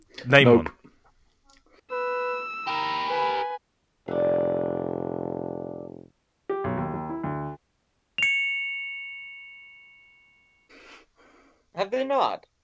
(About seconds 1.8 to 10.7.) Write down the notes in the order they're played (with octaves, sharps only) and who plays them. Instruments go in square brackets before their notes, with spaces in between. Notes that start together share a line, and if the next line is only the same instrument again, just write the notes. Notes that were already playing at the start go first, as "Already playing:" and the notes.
[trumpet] B4 [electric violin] E6
[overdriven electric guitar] G4 A#4 [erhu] A#5 [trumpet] B5
[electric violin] B4 [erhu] G#5
[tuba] F1 [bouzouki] D3 D4
[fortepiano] G4
B1
D#2
D#2
E4
D2
[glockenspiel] C#7 F7